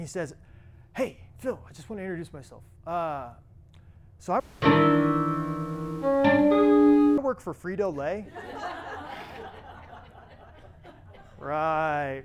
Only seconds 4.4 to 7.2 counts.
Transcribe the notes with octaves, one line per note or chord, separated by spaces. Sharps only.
D#3 E3 D4
C#4
D4
G#4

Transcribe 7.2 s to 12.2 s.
work for Frito Lay. right,